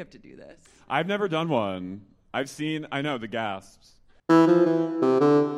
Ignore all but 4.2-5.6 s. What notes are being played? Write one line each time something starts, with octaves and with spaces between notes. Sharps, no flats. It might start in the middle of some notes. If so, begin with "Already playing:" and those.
E3
F3
E3
C3
D3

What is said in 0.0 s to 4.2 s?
have to do this. I've never done one. I've seen. I know the gasps.